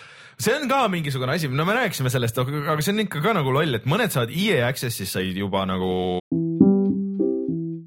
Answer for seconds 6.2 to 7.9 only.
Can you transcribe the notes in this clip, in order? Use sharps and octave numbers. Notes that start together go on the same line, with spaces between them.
E3
G3 B3
G3
C4 E4 G4
E3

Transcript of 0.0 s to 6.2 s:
see on ka mingisugune asi, no me rääkisime sellest, aga see on ikka ka nagu loll, et mõned saavad EA Access'is said juba nagu